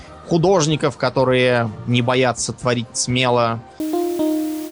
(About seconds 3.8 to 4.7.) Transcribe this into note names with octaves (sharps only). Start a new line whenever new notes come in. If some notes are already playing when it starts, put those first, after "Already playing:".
Already playing: D#4
F4
D#4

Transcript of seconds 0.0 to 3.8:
художников, которые не боятся творить смело,